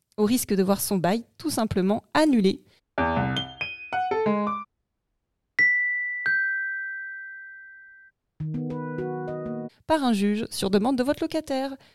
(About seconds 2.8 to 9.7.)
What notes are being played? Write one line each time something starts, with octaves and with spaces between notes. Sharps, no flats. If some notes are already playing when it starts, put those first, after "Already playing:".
E2
C2
G7
D#7
F#5
A4
G#3
D6
B6
G6
D#3
B3
B4
F#4
D#5
A#3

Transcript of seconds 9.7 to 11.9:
par un juge sur demande de votre locataire,